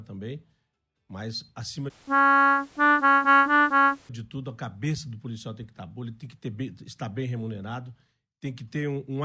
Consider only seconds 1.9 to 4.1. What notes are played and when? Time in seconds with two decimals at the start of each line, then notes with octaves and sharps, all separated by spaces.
2.10 C#4
2.79 D4
3.03 C#4
3.26 C#4
3.49 D4
3.72 C#4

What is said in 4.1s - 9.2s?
de tudo, a cabeça do policial tem que estar boa, ele tem que ter bem- estar bem remunerado, tem que ter um, um